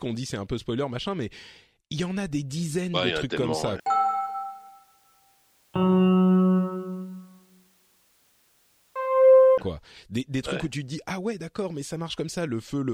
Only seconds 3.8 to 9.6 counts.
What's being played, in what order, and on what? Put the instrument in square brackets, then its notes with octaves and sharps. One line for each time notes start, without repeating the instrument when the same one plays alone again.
[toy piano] G5 E6
[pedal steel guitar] F#3
[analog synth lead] C5